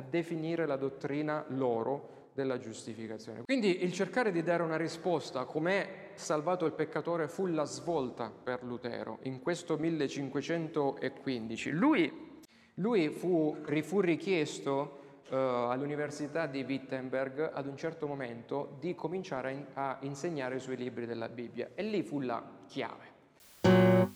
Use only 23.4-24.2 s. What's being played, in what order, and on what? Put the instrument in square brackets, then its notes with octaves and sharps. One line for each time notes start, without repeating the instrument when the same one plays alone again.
[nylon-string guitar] A#2 F#3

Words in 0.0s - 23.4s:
definire la dottrina loro della giustificazione. Quindi il cercare di dare una risposta com'è salvato il peccatore fu la svolta per Lutero in questo 1515. Lui, lui fu, fu richiesto uh, all'Università di Wittenberg ad un certo momento di cominciare a, a insegnare i suoi libri della Bibbia e lì fu la chiave.